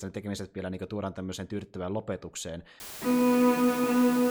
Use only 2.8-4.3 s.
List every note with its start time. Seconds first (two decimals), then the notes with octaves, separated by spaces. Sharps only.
3.03 B3
3.87 B3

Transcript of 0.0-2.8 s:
sitten tekemiset vielä niin tuodaan tämmöiseen tyydyttävään lopetukseen,